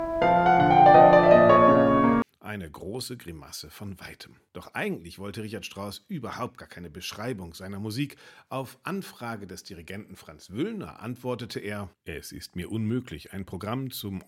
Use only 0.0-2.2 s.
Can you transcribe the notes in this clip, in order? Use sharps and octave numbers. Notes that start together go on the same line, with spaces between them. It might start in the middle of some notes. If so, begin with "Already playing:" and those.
Already playing: E4
F3 F5
F#5
D3 F#5
G5
D5
F3 D#5
D5
E5
A#2 D#5
C#5
C#3
A#3